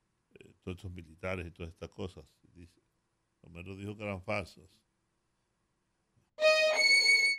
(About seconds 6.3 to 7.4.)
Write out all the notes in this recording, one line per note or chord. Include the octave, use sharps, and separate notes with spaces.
D#5
C#7